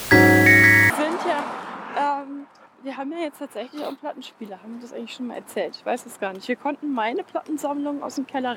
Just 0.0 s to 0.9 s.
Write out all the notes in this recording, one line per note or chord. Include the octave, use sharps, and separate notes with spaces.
G#2 F#3 C#4 F#4 G#6 B6
A#6 C#7
G#6 B6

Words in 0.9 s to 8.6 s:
sind ja, ähm, wir haben ja jetzt tatsächlich auch einen Plattenspieler. Haben wir das eigentlich schon mal erzählt? Ich weiß es gar nicht. Wir konnten meine Plattensammlung aus dem Keller